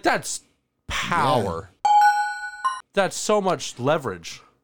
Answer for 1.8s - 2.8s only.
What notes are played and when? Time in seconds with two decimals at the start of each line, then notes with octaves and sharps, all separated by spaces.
1.85 G#5
2.01 F#6
2.65 C6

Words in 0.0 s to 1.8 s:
that's power.